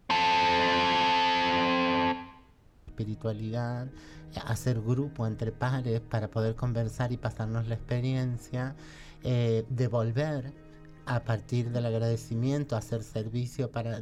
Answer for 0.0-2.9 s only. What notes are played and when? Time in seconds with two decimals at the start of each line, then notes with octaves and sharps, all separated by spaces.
0.10 C4 A4